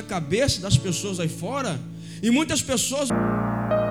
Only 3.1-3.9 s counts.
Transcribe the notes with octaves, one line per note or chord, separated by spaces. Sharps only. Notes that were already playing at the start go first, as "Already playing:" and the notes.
Already playing: A#1 A#2 G#3
D#5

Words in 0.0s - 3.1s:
cabeça das pessoas aí fora, e muitas pessoas